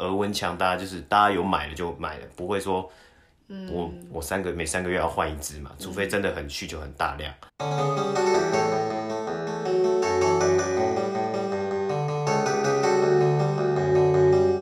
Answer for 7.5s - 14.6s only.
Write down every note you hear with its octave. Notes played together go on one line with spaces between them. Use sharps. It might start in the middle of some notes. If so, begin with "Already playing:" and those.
D3 C#4
C#4
C#3 B3
G3 C#4
G3 D4 F#4
A4
E2 E4 G4
A2 A4 C#5
A2
A2
A3
E2
A3
F#3
A3
F#2 A4 C#5
E3 A4 C#5
F#2 B4 D5
F#2 B4 D5
A2
G3
A2
G3
G2
G2
D3
D3
C#2 A4 C#5
C#2 G4 B4
C#3 G4 B4
G3 F#4 A4
D2
D3
G3
D2
F#2
D3
F#2
G3